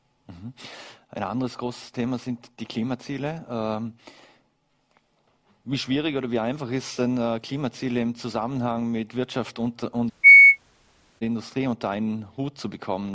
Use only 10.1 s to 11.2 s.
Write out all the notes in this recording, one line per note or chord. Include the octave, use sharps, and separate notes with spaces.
C#7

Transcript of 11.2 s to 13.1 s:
Industrie unter einen Hut zu bekommen?